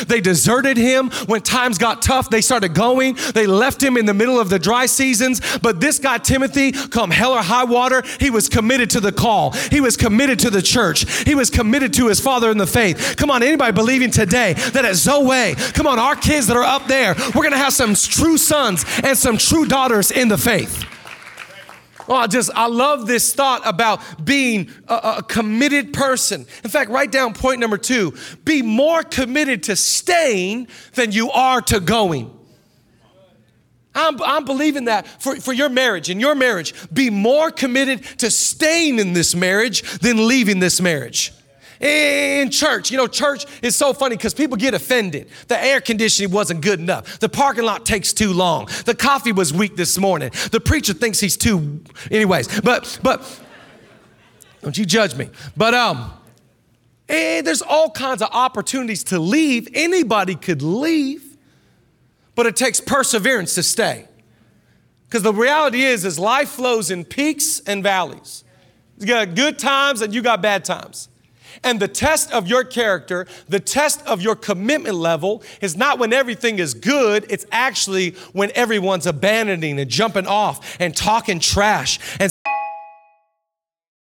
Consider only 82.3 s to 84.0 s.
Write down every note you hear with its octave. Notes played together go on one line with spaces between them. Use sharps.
E5 G#5 C#6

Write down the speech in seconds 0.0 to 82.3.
They deserted him. When times got tough, they started going. They left him in the middle of the dry seasons. But this guy, Timothy, come hell or high water, he was committed to the call. He was committed to the church. He was committed to his father in the faith. Come on, anybody believing today that at Zoe, come on, our kids that are up there, we're going to have some true sons sons and some true daughters in the faith. Oh, I just, I love this thought about being a, a, committed person. In fact, write down point number two be more committed to staying than you are to going. I'm, I'm believing that for, for your marriage. In your marriage, be more committed to staying in this marriage than leaving this marriage in church. You know, church is so funny because people get offended. The air conditioning wasn't good enough. The parking lot takes too long. The coffee was weak this morning. The preacher thinks he's too, anyways. But, but, don't you judge me. But, um, eh, there's all kinds of opportunities to leave. Anybody could leave, but it takes perseverance to stay. Because the reality is, is life flows in peaks and valleys. You got good times and you got bad times. And the test of your character, the test of your commitment level is not when everything is good, it's actually when everyone's abandoning and jumping off and talking trash and